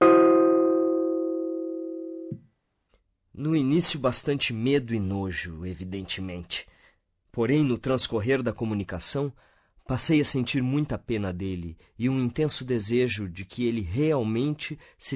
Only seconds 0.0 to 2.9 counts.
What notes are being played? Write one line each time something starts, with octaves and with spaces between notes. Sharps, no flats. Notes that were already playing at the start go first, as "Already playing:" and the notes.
E4 F#4 C5 D#6